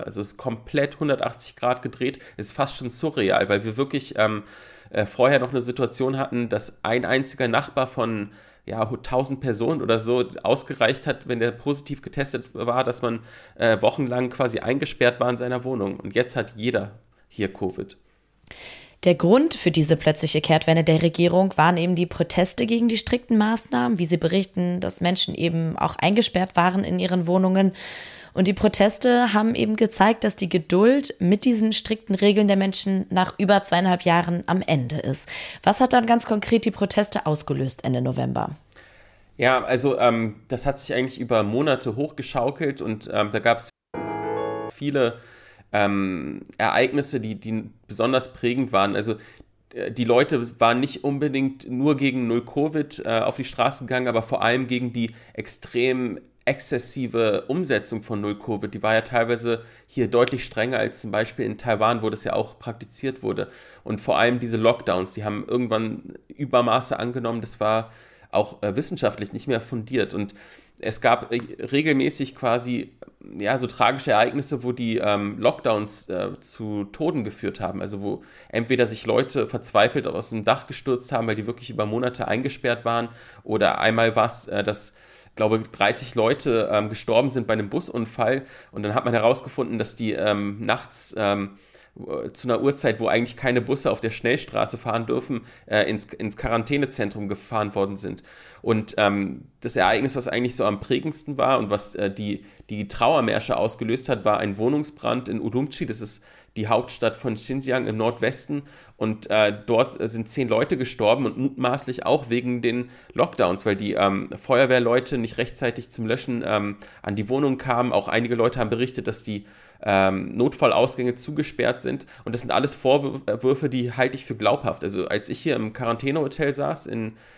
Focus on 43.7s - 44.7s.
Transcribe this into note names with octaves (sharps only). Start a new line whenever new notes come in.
A1 G#2 E3 G#4 A#4
G#4 A#4
A4 B4
B4 C#5